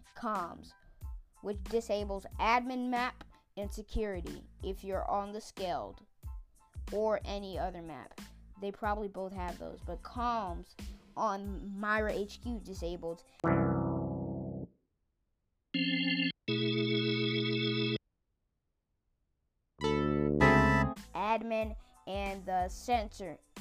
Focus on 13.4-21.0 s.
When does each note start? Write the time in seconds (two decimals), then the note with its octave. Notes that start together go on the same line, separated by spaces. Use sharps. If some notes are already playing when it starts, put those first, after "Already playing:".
13.44 C2 F#2 E3
15.74 F3 C4 C#4
16.48 B2 A3 E4 G#4
19.81 D2 A4 B5
20.41 C#2 A3 C4 G#4 E5 A5 B5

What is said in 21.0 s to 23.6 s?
admin and the sensor